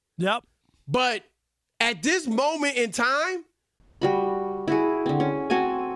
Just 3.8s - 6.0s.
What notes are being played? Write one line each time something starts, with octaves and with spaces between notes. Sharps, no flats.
G3 F#4 B5
E4 F#4 G#4
D3 C4
C#4
C4 F#4 A4 G#5